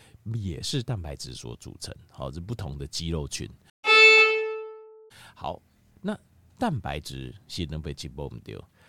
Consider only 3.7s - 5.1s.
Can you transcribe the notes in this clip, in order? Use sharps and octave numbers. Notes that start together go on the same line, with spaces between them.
A4